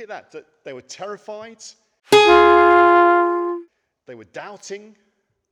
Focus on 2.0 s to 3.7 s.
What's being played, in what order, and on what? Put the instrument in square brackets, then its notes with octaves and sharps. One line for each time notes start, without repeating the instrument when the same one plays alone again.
[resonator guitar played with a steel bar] G#4
[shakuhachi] F4